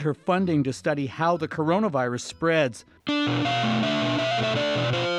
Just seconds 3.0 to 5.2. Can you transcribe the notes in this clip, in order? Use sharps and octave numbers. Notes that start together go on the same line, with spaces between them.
D4
B2
B2 F5
A3
D4 E5
B2
B2 E5
F5
A3
E5
D4 D5
B2
F4 C5